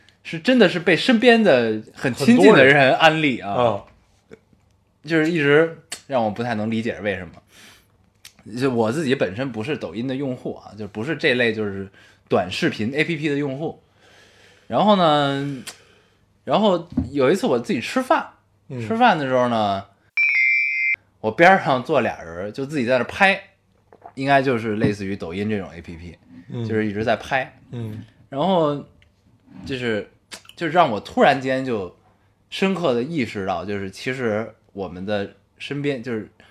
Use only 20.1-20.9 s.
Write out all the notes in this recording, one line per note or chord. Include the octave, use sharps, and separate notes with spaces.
D7
D#7
C#7
C7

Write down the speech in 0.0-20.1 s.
是真的是被身边的很亲近的人安利啊，啊，就是一直让我不太能理解为什么。就我自己本身不是抖音的用户啊，就不是这类就是 短视频 APP 的用户。然后呢，然后有一次我自己吃饭，嗯吃饭的时候呢，